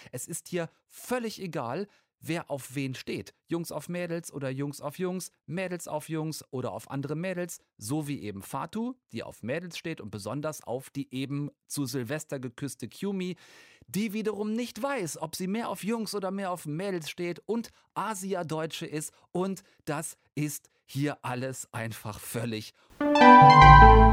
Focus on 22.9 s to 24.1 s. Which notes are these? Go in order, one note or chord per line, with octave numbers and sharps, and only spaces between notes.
D4
A5
B3 G5 B5
D3
C6
A1 G5 B5
A3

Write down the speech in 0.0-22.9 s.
Es ist hier völlig egal. Wer auf wen steht. Jungs auf Mädels oder Jungs auf Jungs, Mädels auf Jungs oder auf andere Mädels, so wie eben Fatu, die auf Mädels steht und besonders auf die eben zu Silvester geküsste Kumi, die wiederum nicht weiß, ob sie mehr auf Jungs oder mehr auf Mädels steht und Asia-Deutsche ist und das ist hier alles einfach völlig